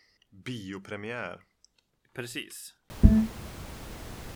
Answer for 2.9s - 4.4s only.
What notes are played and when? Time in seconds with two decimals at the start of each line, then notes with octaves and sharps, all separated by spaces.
3.03 A3